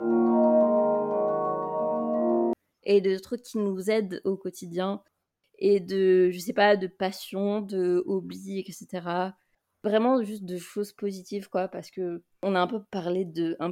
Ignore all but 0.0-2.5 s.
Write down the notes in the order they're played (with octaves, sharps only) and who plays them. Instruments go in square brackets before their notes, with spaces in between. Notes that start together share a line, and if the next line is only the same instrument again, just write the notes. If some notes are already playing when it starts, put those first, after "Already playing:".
Already playing: [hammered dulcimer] A#2 D#3
F#3
D#4
D#4
G#3
D#3
D#3
F#3
F#4
F#3
D#4
A#3
D#4
F3
C3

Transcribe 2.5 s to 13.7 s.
et de trucs qui nous aident au quotidien et de, je sais pas, de passion, de hobby, etc. Vraiment juste de choses positives, quoi, parce que on a un peu parlé de un